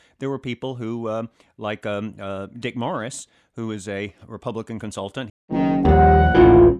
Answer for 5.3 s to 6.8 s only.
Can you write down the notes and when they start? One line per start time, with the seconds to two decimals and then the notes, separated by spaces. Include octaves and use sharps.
5.51 F#1 D#3
5.85 A#1 D#2 G3 F#5
6.35 D#1 A1 D2 E3 F4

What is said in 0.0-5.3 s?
there were people who, uh, like um, uh, Dick Morris, who is a Republican consultant.